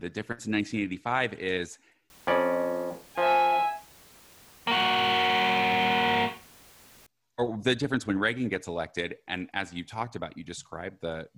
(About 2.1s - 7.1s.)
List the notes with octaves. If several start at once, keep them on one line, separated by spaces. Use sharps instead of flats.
F2 C#4 D5
F3 E5 G#5
A#3 F#4